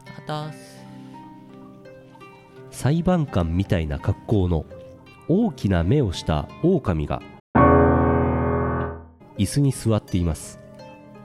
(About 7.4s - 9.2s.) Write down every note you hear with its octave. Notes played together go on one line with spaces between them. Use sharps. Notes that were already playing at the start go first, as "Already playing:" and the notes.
E1 E2 C#3 E3 D5 C#6